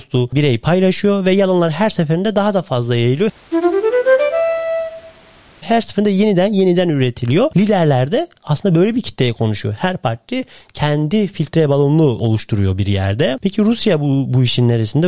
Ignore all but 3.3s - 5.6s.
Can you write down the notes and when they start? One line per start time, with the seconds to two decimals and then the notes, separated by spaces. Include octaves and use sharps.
3.52 E4
3.62 F4
3.72 G4
3.82 A4
3.91 B4
4.05 C5
4.19 D5
4.31 E5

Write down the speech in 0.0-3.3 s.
postu birey paylaşıyor ve yalanlar her seferinde daha da fazla yayılıyor.